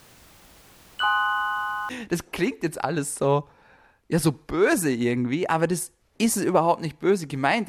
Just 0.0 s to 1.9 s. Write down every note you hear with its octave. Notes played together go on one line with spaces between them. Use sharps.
G#5 C6 D#6 F#6 F#7